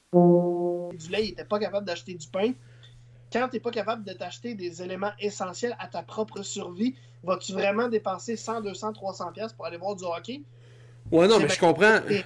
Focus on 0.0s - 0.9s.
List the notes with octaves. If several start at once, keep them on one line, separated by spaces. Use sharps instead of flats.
F3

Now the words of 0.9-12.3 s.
du lait, ils n'étaient pas capables d'acheter du pain. Quand tu n'es pas capable de t'acheter des éléments essentiels à ta propre survie, vas-tu vraiment dépenser 100, 200, 300 pièces pour aller voir du hockey? Ouais, non, mais ma- je comprends.